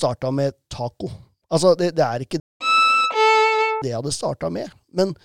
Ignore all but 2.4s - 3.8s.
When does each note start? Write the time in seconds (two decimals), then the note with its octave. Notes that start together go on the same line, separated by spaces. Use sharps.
2.64 E6
3.14 A4